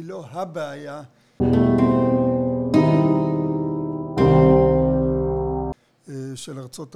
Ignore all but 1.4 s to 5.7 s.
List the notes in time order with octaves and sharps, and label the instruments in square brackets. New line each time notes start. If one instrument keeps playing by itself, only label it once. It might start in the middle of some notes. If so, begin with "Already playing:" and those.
Already playing: [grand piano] E2 B2 G3
[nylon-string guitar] A3
C4
[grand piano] D#3 G3 C4 E4 [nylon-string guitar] D#4
[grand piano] C2 C3 D#3 G3 [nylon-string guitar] C4